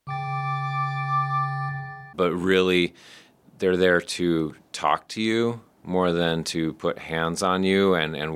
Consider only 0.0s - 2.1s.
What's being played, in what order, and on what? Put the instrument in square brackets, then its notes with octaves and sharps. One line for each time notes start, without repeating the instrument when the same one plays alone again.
[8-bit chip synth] C#3 G5 A6 [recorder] D6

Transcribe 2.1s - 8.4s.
but really they're there to talk to you more than to put hands on you and, and